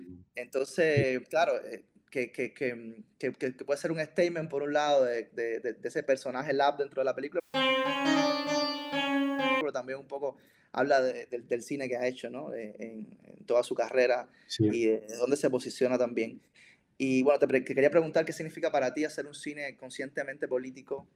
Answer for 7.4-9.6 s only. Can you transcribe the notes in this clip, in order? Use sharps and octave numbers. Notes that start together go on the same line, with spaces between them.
C4
C#4
D#4
D4
D4
C#4
C4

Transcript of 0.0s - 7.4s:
Entonces, claro, eh, que, que, que, que, puede ser un statement por un lado de, de, de, ese personaje Lab dentro de la película,